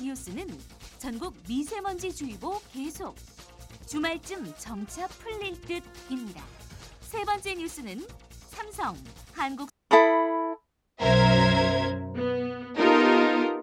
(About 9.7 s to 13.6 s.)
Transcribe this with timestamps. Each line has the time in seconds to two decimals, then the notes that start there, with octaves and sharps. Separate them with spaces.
9.91 E4 A4 B5 D#6
11.00 B1 F#2 A#4 C5 E5 G#6
12.15 B3
12.77 B3 D#4 F4 G4 A4 A#4